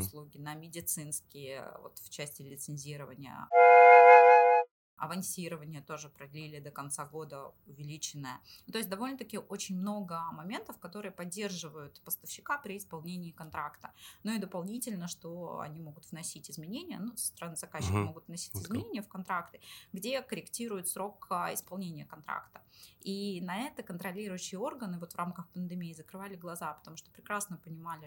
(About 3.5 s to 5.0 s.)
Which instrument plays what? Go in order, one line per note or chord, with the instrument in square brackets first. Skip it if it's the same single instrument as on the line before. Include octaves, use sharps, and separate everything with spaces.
[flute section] B4 F5 G#5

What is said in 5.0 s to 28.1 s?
Авансирование тоже продлили до конца года, увеличенное. То есть довольно-таки очень много моментов, которые поддерживают поставщика при исполнении контракта. Ну и дополнительно, что они могут вносить изменения, ну, со стороны заказчика uh-huh. могут вносить okay. изменения в контракты, где корректируют срок а, исполнения контракта. И на это контролирующие органы вот в рамках пандемии закрывали глаза, потому что прекрасно понимали,